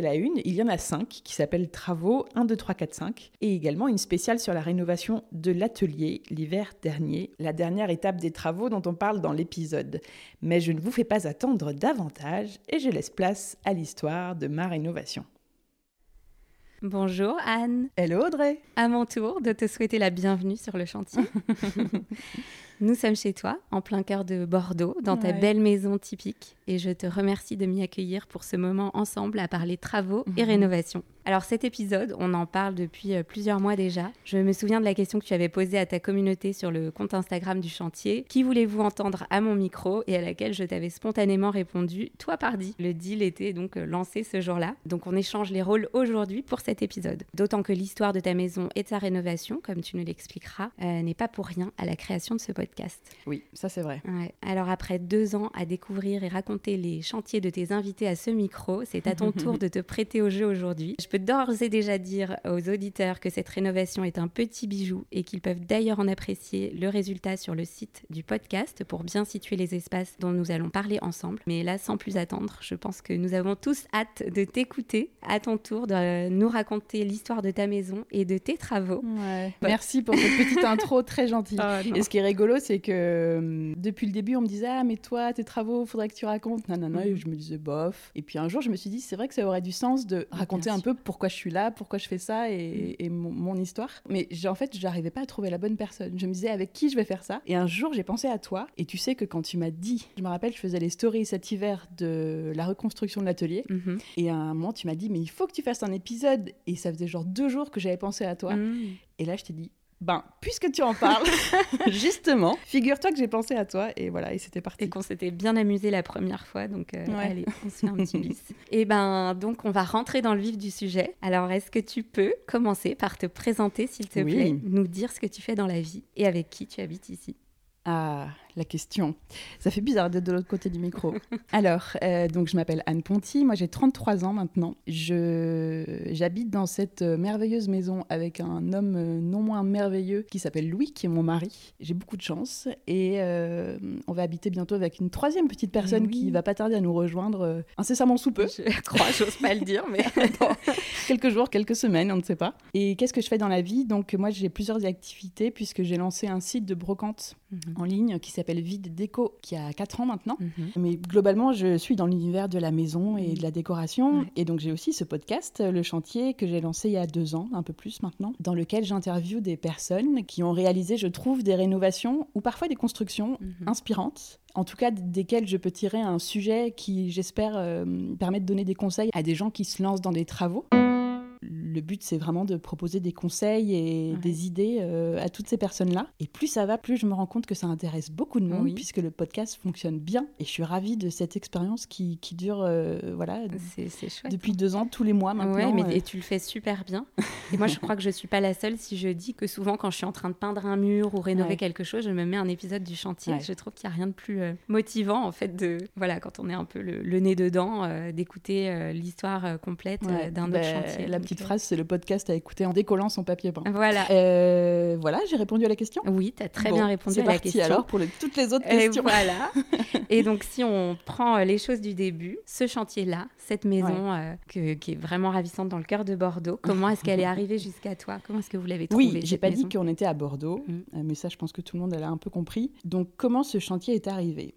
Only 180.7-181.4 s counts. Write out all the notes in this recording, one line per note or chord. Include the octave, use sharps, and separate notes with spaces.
B3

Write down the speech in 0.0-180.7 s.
à la une, il y en a 5 qui s'appellent Travaux 1, 2, 3, 4, 5, et également une spéciale sur la rénovation de l'atelier l'hiver dernier, la dernière étape des travaux dont on parle dans l'épisode. Mais je ne vous fais pas attendre davantage et je laisse place à l'histoire de ma rénovation. Bonjour Anne. Hello Audrey. À mon tour de te souhaiter la bienvenue sur le chantier. Nous sommes chez toi, en plein cœur de Bordeaux, dans ta belle maison typique, et je te remercie de m'y accueillir pour ce moment ensemble à parler travaux et mhm. rénovation. Alors cet épisode, on en parle depuis euh, plusieurs mois déjà. Je me souviens de la question que tu avais posée à ta communauté sur le compte Instagram du chantier. Qui voulez-vous entendre à mon micro et à laquelle je t'avais spontanément répondu Toi pardi? Le deal était donc euh, lancé ce jour-là. Donc on échange les rôles aujourd'hui pour cet épisode. D'autant que l'histoire de ta maison et de sa rénovation, comme tu nous l'expliqueras, euh, n'est pas pour rien à la création de ce podcast. Oui, ça c'est vrai. Alors après deux ans à découvrir et raconter les chantiers de tes invités à ce micro, c'est à ton tour de te prêter au jeu aujourd'hui peux d'ores et déjà dire aux auditeurs que cette rénovation est un petit bijou et qu'ils peuvent d'ailleurs en apprécier le résultat sur le site du podcast pour bien situer les espaces dont nous allons parler ensemble. Mais là, sans plus attendre, je pense que nous avons tous hâte de t'écouter à ton tour, de nous raconter l'histoire de ta maison et de tes travaux. Merci pour cette petite intro très gentille. Ah, et ce qui est rigolo, c'est que hum, depuis le début, on me disait Ah, mais toi, tes travaux, faudrait que tu racontes. Non, non, non. Et je me disais Bof. Et puis un jour, je me suis dit C'est vrai que ça aurait du sens de raconter un peu pourquoi je suis là, pourquoi je fais ça et, mm. mon, histoire. Mais en fait, j'arrivais pas à trouver la bonne personne. Je me disais Avec qui je vais faire ça? Et un jour, j'ai pensé à toi. Et tu sais que quand tu m'as dit, je me rappelle, je faisais les stories cet hiver de la reconstruction de l'atelier. Mm-hmm. Et à un moment, tu m'as dit Mais il faut que tu fasses un épisode. Et ça faisait genre deux jours que j'avais pensé à toi. Mm. Et là, je t'ai dit ben, puisque tu en parles, justement, figure-toi que j'ai pensé à toi et voilà, et c'était parti. Et qu'on s'était bien amusé la première fois, donc euh, allez, on se fait un petit bis. et ben, donc on va rentrer dans le vif du sujet. Alors, est-ce que tu peux commencer par te présenter, s'il te plaît, nous dire ce que tu fais dans la vie et avec qui tu habites ici? Ah, la question. Ça fait bizarre d'être de l'autre côté du micro. Alors, euh, donc je m'appelle Anne Ponty, moi j'ai 33 ans maintenant. Je, j'habite dans cette euh, merveilleuse maison avec un homme euh, non moins merveilleux qui s'appelle Louis, qui est mon mari. J'ai beaucoup de chance et on va habiter bientôt avec une troisième petite personne qui va pas tarder à nous rejoindre incessamment sous peu. Je crois, j'ose pas le dire, mais quelques jours, quelques semaines, on ne sait pas. Et qu'est-ce que je fais dans la vie? Donc moi j'ai plusieurs activités puisque j'ai lancé un site de brocante mhm. en ligne qui s'appelle Vide Déco, qui a 4 ans maintenant. Mhm. Mais globalement, je suis dans l'univers de la maison et de la décoration. Et donc j'ai aussi ce podcast, Le Chantier, que j'ai lancé il y a deux ans, un peu plus maintenant, dans lequel j'interviewe des personnes qui ont réalisé, je trouve, des rénovations ou parfois des constructions mhm. inspirantes en tout cas desquels je peux tirer un sujet qui, j'espère, euh, permet de donner des conseils à des gens qui se lancent dans des travaux.